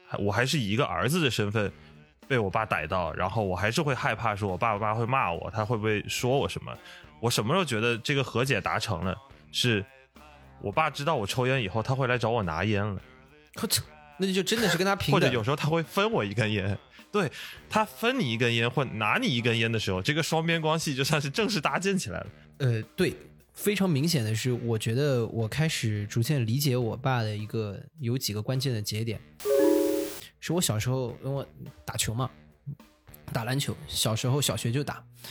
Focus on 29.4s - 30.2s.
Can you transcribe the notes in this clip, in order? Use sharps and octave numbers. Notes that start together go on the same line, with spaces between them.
D#4 F4 G4 G#4 C#5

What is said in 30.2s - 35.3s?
是我小时候因为我打球嘛，打篮球，小时候小学就打，